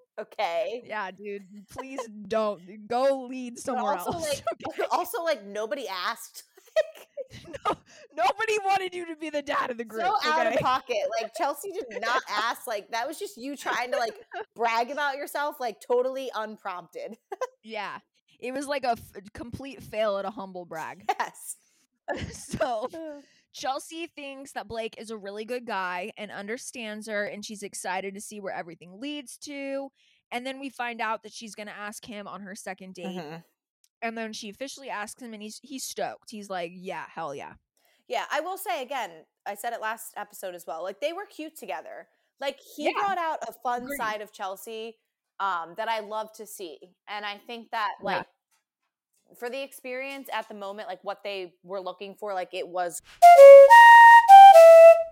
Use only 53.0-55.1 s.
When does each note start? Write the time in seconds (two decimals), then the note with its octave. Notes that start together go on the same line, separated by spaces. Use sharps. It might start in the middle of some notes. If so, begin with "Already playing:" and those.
53.22 F5
53.37 C#5
53.69 A#5
54.28 G5
54.54 E5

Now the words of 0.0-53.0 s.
Okay. yeah, dude, please don't go lead somewhere also, else. like, also, like nobody asked. no, nobody wanted you to be the dad of the group. so out okay? of pocket. Like Chelsea did not ask. Like that was just you trying to like brag about yourself, like totally unprompted. yeah, it was like a f- complete fail at a humble brag. Yes. so Chelsea thinks that Blake is a really good guy and understands her, and she's excited to see where everything leads to. And then we find out that she's going to ask him on her second date. Mhm. And then she officially asks him, and he's he's stoked. He's like, "Yeah, hell yeah, Yeah, I will say again. I said it last episode as well. Like they were cute together. Like he Yeah. brought out a fun Agreed. side of Chelsea um, that I love to see, and I think that Yeah. like for the experience at the moment, like what they were looking for, like it was